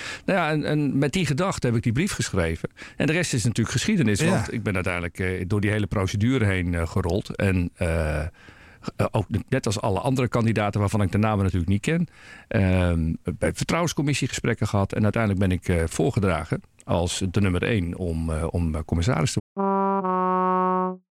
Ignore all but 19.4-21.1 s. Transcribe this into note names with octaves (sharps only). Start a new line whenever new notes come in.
G3
F#3